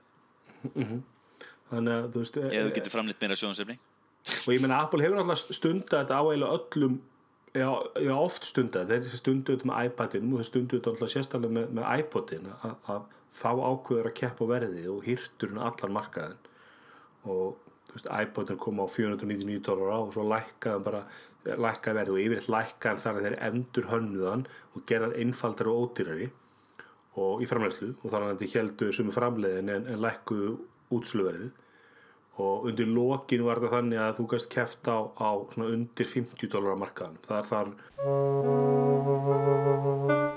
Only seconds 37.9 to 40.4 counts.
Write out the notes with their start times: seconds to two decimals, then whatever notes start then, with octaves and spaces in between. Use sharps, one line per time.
37.98 C#3 C#5
38.43 C#3 B3
39.31 A4
40.09 D4